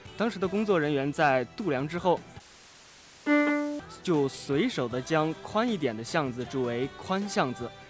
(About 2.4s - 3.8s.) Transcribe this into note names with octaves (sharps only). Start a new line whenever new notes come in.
D4